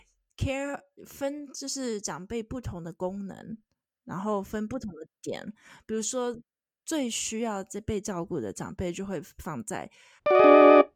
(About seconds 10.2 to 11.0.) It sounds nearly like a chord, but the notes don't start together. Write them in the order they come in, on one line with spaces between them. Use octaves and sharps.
D5 F#4 D#5 G#4 D4